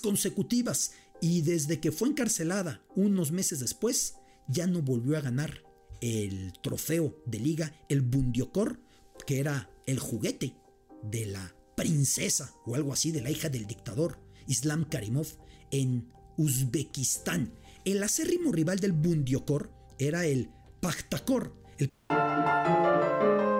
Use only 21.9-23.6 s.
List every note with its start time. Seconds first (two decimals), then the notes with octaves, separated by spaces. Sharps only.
22.10 D3 F5 A5
22.28 F5 A5
22.37 D3
22.46 F5 A5
22.64 F3 E5 G#5
22.84 D5 F5
22.93 D3
23.02 C5 E5
23.20 G#3 D5
23.39 C5